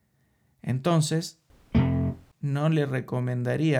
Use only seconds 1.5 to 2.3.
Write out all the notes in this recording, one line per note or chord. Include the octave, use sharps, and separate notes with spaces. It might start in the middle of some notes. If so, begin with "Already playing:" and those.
F2 C3 A3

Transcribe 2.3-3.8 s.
no le recomendaría